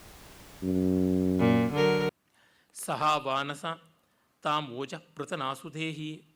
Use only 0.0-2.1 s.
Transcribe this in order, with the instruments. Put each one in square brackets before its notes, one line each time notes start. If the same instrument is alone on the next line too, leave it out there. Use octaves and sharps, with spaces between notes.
[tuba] F#2
[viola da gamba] A#2
D3 F#3 A#4